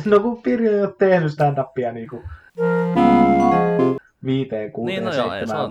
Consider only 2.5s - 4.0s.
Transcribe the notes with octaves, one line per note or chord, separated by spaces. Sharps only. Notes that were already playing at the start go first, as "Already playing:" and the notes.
F3 A#4
C#2 G3 A#3 B3 F5 E6
B3 C#4 F#5 C#6
F3 G#4 D#5
C3 F4